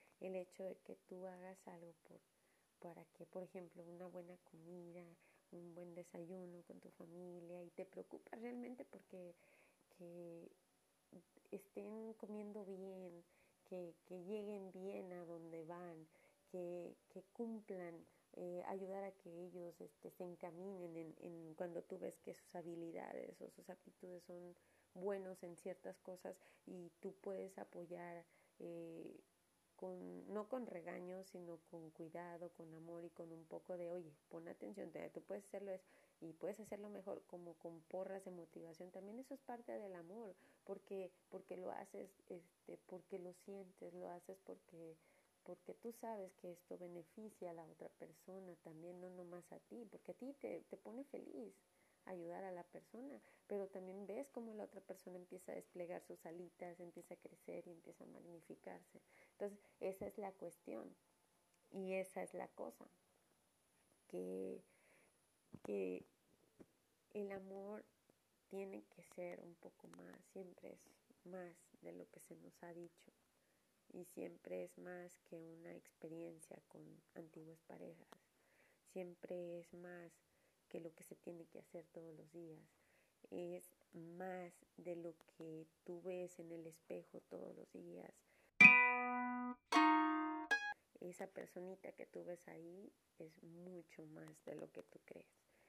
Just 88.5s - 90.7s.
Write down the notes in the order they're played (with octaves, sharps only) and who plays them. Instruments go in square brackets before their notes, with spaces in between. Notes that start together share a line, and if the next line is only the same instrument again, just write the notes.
[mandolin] B3 [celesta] D7 D#7
[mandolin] D#4 F4 C#6
G#5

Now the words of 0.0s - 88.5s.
El hecho de que tú hagas algo por, para que, por ejemplo, una buena comida, un buen desayuno con tu familia y te preocupas realmente porque que estén comiendo bien, que, que lleguen bien a donde van, que, que cumplan, eh, ayudar a que ellos este, se encaminen en, en cuando tú ves que sus habilidades o sus aptitudes son buenos en ciertas cosas y tú puedes apoyar eh, con, no con regaños, sino con cuidado, con amor y con un poco de, oye, pon atención, tú puedes hacerlo y puedes hacerlo mejor como con porras de motivación, también eso es parte del amor, porque, porque lo haces, este, porque lo sientes, lo haces porque porque tú sabes que esto beneficia a la otra persona también, no nomás a ti, porque a ti te, te pone feliz ayudar a la persona, pero también ves cómo la otra persona empieza a desplegar sus alitas, empieza a crecer y empieza a magnificarse. Entonces, esa es la cuestión y esa es la cosa, que, que el amor tiene que ser un poco más, siempre es más de lo que se nos ha dicho. Y siempre es más que una experiencia con antiguas parejas, siempre es más que lo que se tiene que hacer todos los días, es más de lo que tú ves en el espejo todos los días,